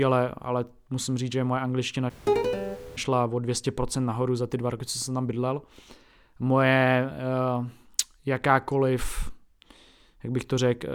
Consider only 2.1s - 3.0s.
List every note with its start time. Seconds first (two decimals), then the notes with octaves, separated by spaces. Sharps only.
2.27 G#4
2.36 A#4
2.44 B4
2.53 G3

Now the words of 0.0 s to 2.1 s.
ale, ale musím říct, že moje angličtina